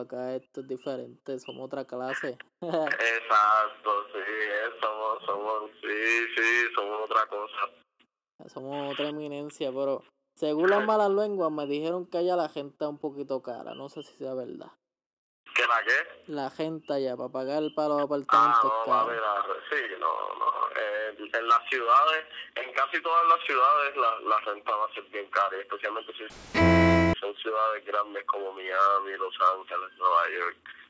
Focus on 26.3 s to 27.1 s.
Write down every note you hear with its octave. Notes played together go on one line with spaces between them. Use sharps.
F2 E4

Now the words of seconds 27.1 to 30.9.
son ciudades grandes como Miami, Los Ángeles, Nueva York.